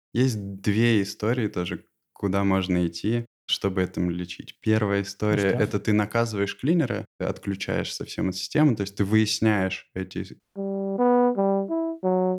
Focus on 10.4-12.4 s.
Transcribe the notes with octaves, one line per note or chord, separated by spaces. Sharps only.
G3
B3
G3
E4
F#3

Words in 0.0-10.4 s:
Есть две истории тоже, куда можно идти, чтобы этим лечить. Первая история— это ты наказываешь клинера, отключаешь совсем от системы, то есть ты выясняешь эти,